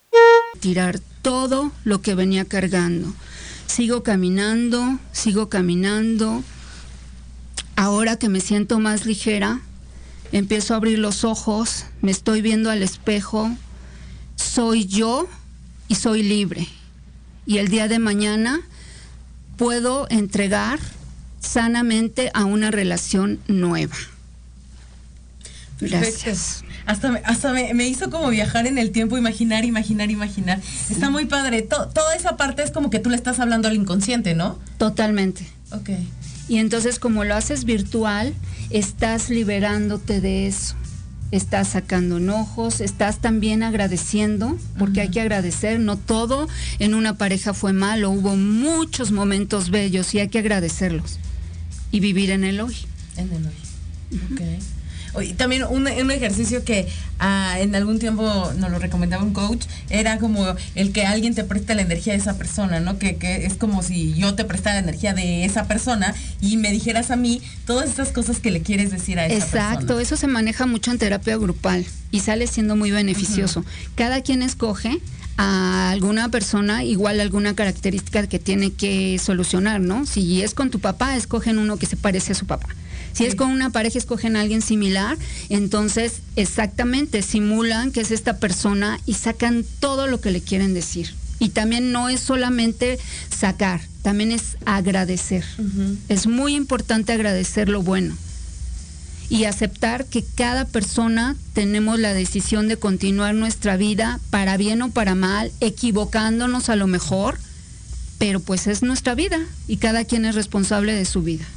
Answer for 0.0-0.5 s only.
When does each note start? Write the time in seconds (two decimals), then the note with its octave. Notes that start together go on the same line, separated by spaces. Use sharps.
0.13 A#4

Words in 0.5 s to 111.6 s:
tirar todo lo que venía cargando. Sigo caminando, sigo caminando. Ahora que me siento más ligera, empiezo a abrir los ojos, me estoy viendo al espejo, soy yo y soy libre. Y el día de mañana puedo entregar sanamente a una relación nueva. Gracias. Hasta, me, hasta me, hizo como viajar en el tiempo, imaginar, imaginar, imaginar. Está muy padre. toda esa parte es como que tú le estás hablando al inconsciente, ¿no? Totalmente. Ok. Y entonces como lo haces virtual, estás liberándote de eso. Estás sacando enojos, estás también agradeciendo, porque hay que agradecer, no todo en una pareja fue malo, hubo muchos momentos bellos y hay que agradecerlos y vivir en el hoy. En el hoy. Ok también un, ejercicio que ah, en algún tiempo nos lo recomendaba un coach era como el que alguien te presta la energía de esa persona, ¿no? Que, es como si yo te prestara la energía de esa persona y me dijeras a mí todas esas cosas que le quieres decir a esa persona. Exacto, eso se maneja mucho en terapia grupal y sale siendo muy beneficioso. Cada quien escoge a alguna persona igual alguna característica que tiene que solucionar, ¿no? Si es con tu papá, escogen uno que se parece a su papá. Si es con una pareja, escogen a alguien similar, entonces exactamente simulan que es esta persona y sacan todo lo que le quieren decir. Y también no es solamente sacar, también es agradecer. Es muy importante agradecer lo bueno y aceptar que cada persona tenemos la decisión de continuar nuestra vida para bien o para mal, equivocándonos a lo mejor, pero pues es nuestra vida y cada quien es responsable de su vida.